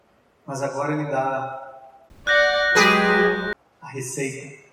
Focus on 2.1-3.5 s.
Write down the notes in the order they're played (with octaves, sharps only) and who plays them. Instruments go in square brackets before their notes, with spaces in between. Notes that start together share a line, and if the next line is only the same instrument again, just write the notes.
[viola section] D5 F#5 [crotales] F#6 G6 A#6
[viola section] F#3 G#3 [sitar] G4 G#4 B4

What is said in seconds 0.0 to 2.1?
mas agora ele dá